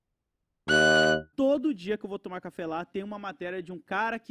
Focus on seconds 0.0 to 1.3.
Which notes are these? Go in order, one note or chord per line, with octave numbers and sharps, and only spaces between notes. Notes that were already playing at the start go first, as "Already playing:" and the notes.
D#2 F#6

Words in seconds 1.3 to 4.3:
Todo dia que eu vou tomar café lá, tem uma matéria de um cara que